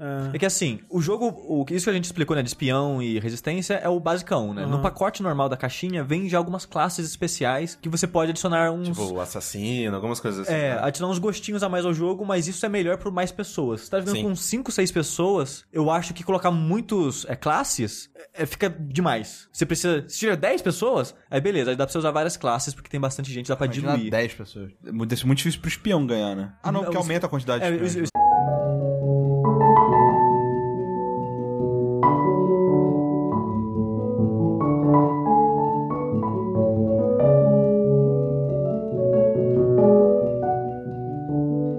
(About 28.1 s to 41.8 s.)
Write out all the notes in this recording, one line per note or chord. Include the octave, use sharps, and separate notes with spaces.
B3 G#5
F#5
C#3
D5
C#3
C#3 C#5
C#3
C#3
A3 B5
A5
A3
B5
B2 A5
B2 A5
B2
B2
F#3
B3
B2
B3
B2
B3
D3 B5
F#3
F#3
D3
D3
F#3
A2 B5
A2
A2
B3
A2
E3
D3 C#6
D3
B5
D3
A3 G#5
D3
A5
D3
B3 C#6
A2
B5
F#3
A2 C#5
A2
C#5
B3
C#3 D5
G#3
G#3
C#3
B3
C#3
F#3 D5
E5
A3
B2
C#5
A3 C#5
B2
B2
G#3 D5
B3
B2
B2 F#5
B3
B2
D3
D3
B3